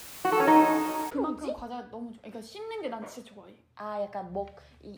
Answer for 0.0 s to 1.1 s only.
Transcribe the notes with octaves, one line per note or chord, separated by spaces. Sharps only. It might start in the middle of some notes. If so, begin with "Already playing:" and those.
F#4
A4
C#4
D#4